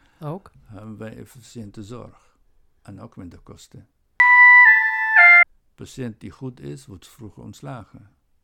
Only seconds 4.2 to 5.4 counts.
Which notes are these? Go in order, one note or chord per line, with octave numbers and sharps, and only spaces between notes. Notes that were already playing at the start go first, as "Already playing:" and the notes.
Already playing: B5
A5
F5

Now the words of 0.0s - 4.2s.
Ook. hebben wij efficiënte zorg. En ook minder kosten.